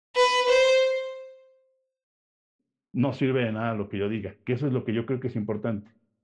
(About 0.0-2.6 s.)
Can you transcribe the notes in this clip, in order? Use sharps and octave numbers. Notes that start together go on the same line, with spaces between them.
B4
C5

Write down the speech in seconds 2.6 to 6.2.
no sirve de nada lo que yo diga, que eso es lo que yo creo que es importante.